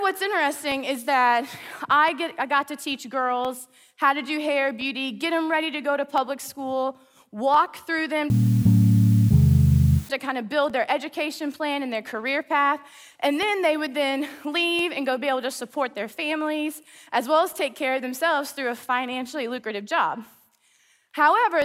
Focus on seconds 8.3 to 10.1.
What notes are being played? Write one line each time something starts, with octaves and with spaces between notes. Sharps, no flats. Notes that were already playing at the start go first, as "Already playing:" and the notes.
Already playing: A#2 G3 A#3 C#4
A2 F#3 A3 C#4
E2 C3 D#3 G#3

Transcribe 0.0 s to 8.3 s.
what's interesting is that I, get, I got to teach girls how to do hair, beauty, get them ready to go to public school, walk through them